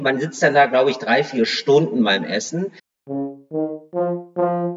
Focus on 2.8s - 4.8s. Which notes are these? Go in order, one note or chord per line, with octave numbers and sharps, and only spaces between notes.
C#3
D#3
F3
F3